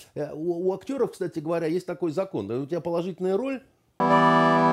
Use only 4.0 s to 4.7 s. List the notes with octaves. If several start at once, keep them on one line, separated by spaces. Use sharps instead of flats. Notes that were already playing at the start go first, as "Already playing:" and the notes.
Already playing: E3 G3 B3 E4
D5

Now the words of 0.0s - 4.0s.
Э, у, у актеров, кстати говоря, есть такой закон. Да, у тебя положительная роль,